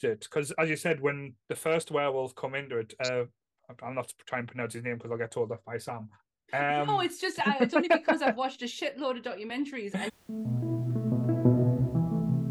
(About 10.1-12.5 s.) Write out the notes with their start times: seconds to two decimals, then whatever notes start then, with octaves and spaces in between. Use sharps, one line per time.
10.29 A3
10.45 B2
10.62 E4
10.79 B2
10.96 A3
11.12 B2
11.29 E4
11.45 B2
11.62 C3
11.79 C2
11.95 E3
12.11 A3
12.29 C3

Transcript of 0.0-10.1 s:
it, because as you said, when the first werewolf come into it, uh, I'm not trying to pronounce his name because I'll get told off by Sam. Um, no, it's just I, it's only because I've watched a shitload of documentaries, and